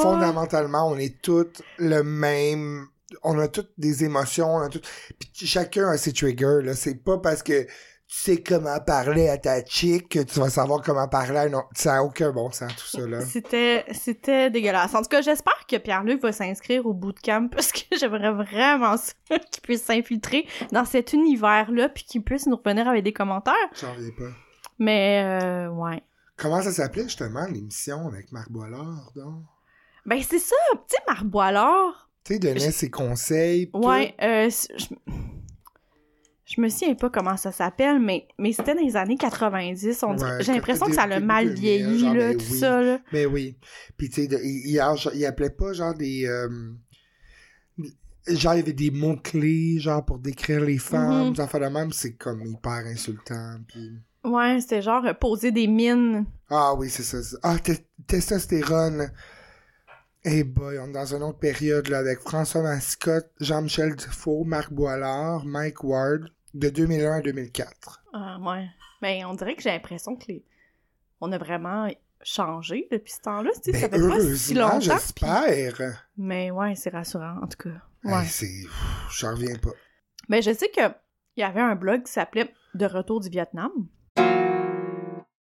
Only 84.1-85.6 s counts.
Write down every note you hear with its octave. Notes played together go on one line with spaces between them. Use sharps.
E3 F#3 A#3 F4 F#4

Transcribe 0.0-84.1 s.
fondamentalement, on est toutes le même. On a toutes des émotions, on a toutes. Puis chacun a ses triggers. Là, c'est pas parce que sais comment parler à ta chick que tu vas savoir comment parler à un autre. Ça a aucun bon sens tout ça là. C'était, c'était dégueulasse. En tout cas, j'espère que Pierre-Luc va s'inscrire au bootcamp parce que j'aimerais vraiment ça qu'il puisse s'infiltrer dans cet univers-là puis qu'il puisse nous revenir avec des commentaires. J'en reviens pas. Mais, euh, ouais. Comment ça s'appelait justement l'émission avec Marc Boilard donc? Ben, c'est ça, sais, Marc Boilard. Tu sais, donnait ses conseils. Ouais, euh, je, je me souviens pas comment ça s'appelle, mais, mais c'était dans les années 90. On Ouais, J'ai l'impression que ça l'a mal 2000, vieilli, genre, là, ben tout oui. ça, là. Mais oui. Puis tu sais, il, appelait pas genre des. euh, genre, il y avait des mots-clés, genre pour décrire les femmes. Des affaires de même, c'est comme hyper insultant. Puis... Ouais, c'était genre euh, poser des mines. Ah oui, c'est ça. Ah, te- testostérone. Eh boy, on est dans une autre période là, avec François Mascotte, Jean-Michel Dufault, Marc Boilard, Mike Ward, de 2001 à 2004. Ah, ouais. Mais on dirait que j'ai l'impression que les... on a vraiment changé depuis ce temps-là. Ça Ben, fait pas si longtemps. j'espère. Mais ouais, c'est rassurant, en tout cas. Hey, Ouais. J'en reviens pas. Mais je sais que il y avait un blog qui s'appelait De retour du Vietnam.